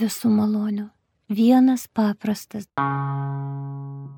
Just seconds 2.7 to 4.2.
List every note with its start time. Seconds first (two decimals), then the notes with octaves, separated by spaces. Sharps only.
2.78 C#3